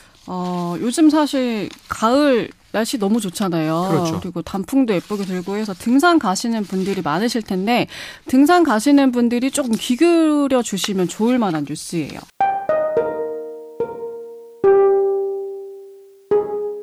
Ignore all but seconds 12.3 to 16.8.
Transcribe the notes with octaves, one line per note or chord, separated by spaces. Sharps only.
G5
D#5
A#4
A#4
G4
G#4